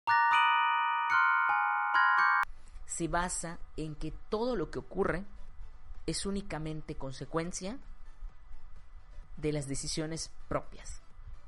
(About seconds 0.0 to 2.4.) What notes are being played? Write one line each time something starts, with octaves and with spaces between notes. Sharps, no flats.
A#5 D6 F#6 A6 A#6
B5 D#6 F#6 D7 D#7 F#7
C6 F6 F#6 C#7
G#5
B5 C6 F6 F#6 G#6 A#6
C#6 D6 G6 C#7